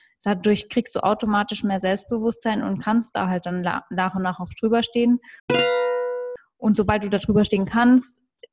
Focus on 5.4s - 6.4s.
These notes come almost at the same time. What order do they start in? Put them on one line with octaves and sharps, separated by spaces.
B4 F5 A#5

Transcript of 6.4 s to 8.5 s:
Und sobald du da drüber stehen kannst,